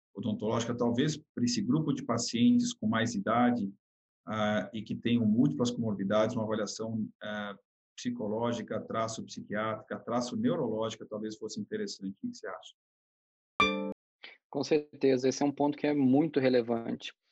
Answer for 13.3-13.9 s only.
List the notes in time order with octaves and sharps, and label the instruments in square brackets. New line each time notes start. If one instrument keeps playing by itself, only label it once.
[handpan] G3 D4 A4 C5 [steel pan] D6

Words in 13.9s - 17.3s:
Com certeza, esse é um ponto que é muito relevante.